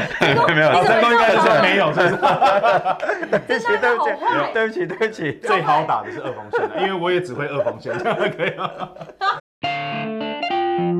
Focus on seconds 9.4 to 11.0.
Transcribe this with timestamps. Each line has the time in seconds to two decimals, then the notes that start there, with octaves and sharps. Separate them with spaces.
9.63 D3 F5
9.92 A3
10.21 D4
10.43 F5
10.50 F4 G5
10.78 F3